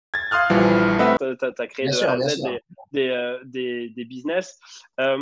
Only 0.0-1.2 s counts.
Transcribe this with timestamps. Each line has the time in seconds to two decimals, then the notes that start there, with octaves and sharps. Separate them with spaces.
0.14 G#6 A6
0.31 F5 C6 D#6 F6 F#6
0.50 A#1 E3 F3 G3
0.98 A3 C4 B4 D#5 E5 F#5